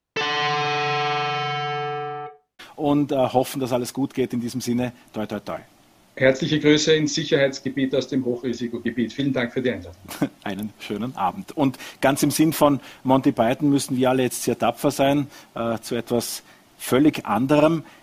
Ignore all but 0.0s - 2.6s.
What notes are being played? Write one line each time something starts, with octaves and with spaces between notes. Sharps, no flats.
A4 F#5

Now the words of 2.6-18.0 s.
und äh, hoffen, dass alles gut geht. In diesem Sinne, toi, toi, toi. Herzliche Grüße ins Sicherheitsgebiet aus dem Hochrisikogebiet. Vielen Dank für die Einladung. Einen schönen Abend. Und ganz im Sinn von Monty Python müssen wir alle jetzt sehr tapfer sein, äh, zu etwas völlig anderem.